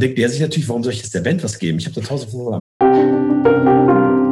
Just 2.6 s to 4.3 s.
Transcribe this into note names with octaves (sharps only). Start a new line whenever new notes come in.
C3 G4
D4
D4
D4
C3 A#4
C3
G4
D4
G3 F4
C3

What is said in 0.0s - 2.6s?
denkt der sich natürlich, warum soll ich jetzt der Band was geben? Ich habe da 1500